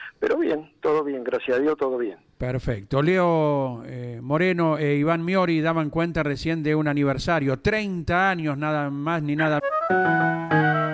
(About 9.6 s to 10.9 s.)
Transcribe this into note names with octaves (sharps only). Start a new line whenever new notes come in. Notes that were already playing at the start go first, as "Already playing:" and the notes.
C#5
D#5
E5
F#3 F#5
E3
E3
D#3 G#5
F#5
E5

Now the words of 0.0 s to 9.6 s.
pero bien, todo bien, gracias a Dios, todo bien. Perfecto. Leo eh, Moreno e Iván Miori daban cuenta recién de un aniversario, 30 años nada más ni nada